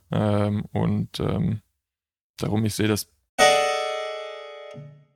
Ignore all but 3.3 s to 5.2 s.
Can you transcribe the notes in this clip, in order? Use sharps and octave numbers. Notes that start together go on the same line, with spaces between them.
G#4 A4 D5 D#5 F#5